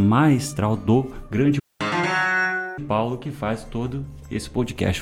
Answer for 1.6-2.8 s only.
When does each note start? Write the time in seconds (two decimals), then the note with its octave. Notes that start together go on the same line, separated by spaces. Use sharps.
1.81 G#2
1.92 F3
2.03 F#3